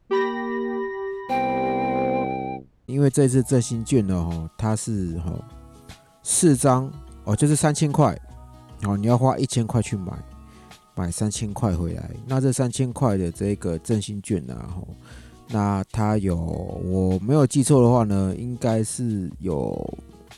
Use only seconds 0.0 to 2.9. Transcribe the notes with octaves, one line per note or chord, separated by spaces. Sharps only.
A#3 G4 B5 A#6
C2 B3 C5 G5